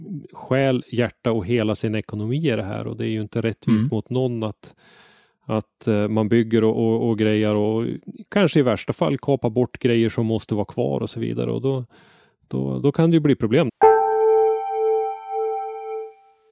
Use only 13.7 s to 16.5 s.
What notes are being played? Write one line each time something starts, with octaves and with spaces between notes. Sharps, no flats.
A4 G5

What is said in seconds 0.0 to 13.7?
själ, hjärta och hela sin ekonomi i det här och det är ju inte rättvist mm. mot någon att, att eh, man bygger och, och, och, grejer och kanske i värsta fall kapar bort grejer som måste vara kvar och så vidare och då, då, då kan det ju bli problem.